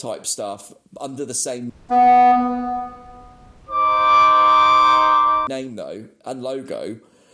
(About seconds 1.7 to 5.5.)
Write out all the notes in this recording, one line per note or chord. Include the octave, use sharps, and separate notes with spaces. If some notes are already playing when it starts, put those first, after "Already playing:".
B3
D#4 C5 D6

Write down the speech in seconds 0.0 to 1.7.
type stuff under the same